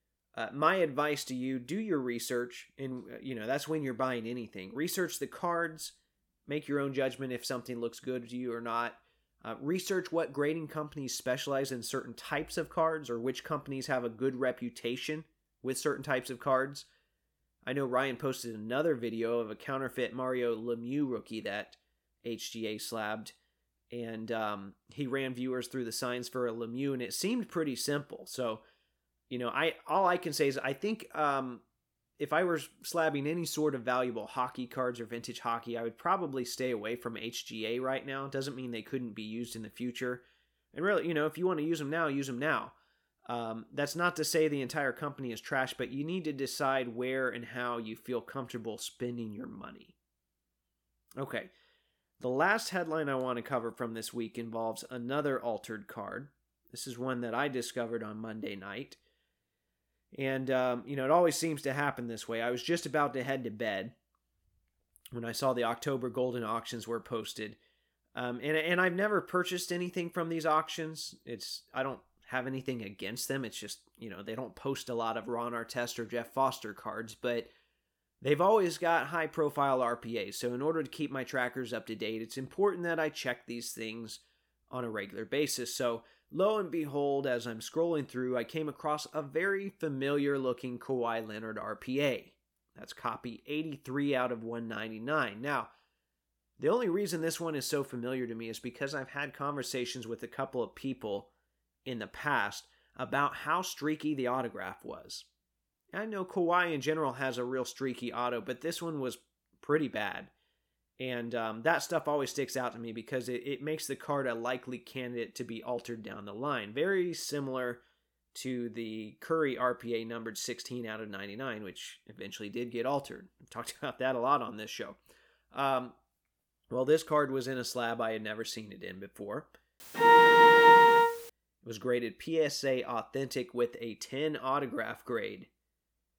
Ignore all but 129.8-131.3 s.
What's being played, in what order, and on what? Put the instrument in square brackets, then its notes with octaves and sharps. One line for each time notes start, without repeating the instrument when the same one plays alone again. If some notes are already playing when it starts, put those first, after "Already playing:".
[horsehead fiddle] A#4 A#5